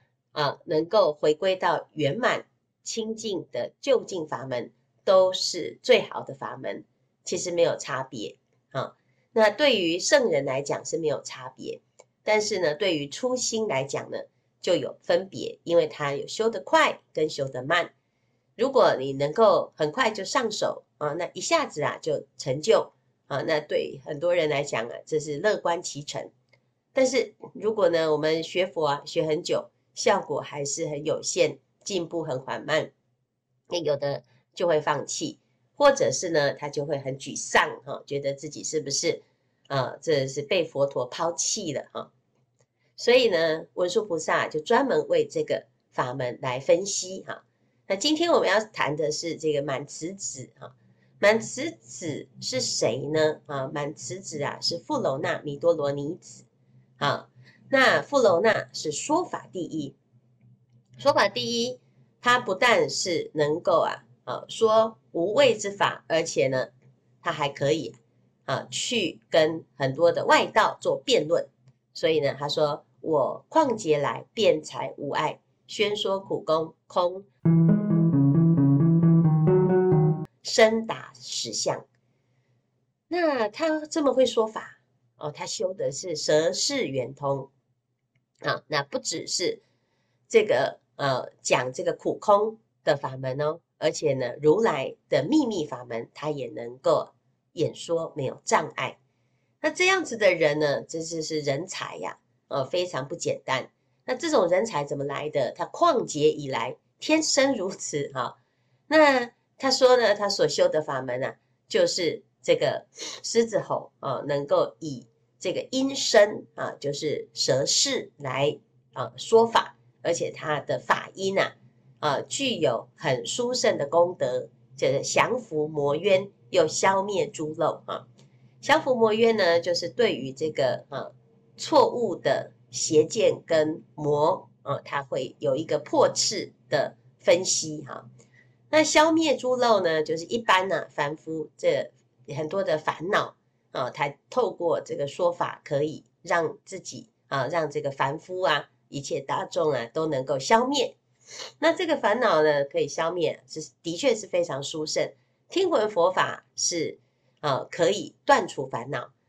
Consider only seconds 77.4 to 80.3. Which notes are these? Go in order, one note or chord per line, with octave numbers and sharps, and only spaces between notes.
E3
G#3
E3
C#3
E3
C#3
E3
E3
D#3
F#3
F#3
D#3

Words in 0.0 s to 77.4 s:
啊，能够回归到圆满清净的究竟法门。”都是最好的法门，其实没有差别啊。那对于圣人来讲是没有差别，但是呢，对于初心来讲呢，就有分别，因为它有修得快跟修得慢。如果你能够很快就上手啊，那一下子啊就成就啊，那对很多人来讲啊，这是乐观其成。但是如果呢，我们学佛啊学很久，效果还是很有限，进步很缓慢，那有的。就会放弃，或者是呢，他就会很沮丧哈，觉得自己是不是啊，这是被佛陀抛弃了哈。所以呢，文殊菩萨就专门为这个法门来分析哈。那今天我们要谈的是这个满慈子哈，满慈子是谁呢？啊，满慈子啊是富楼那弥多罗尼子。好，那富楼那是说法第一，说法第一，他不但是能够啊。啊，说无畏之法，而且呢，他还可以啊去跟很多的外道做辩论。所以呢，他说：“我旷劫来辩才无碍，宣说苦功空，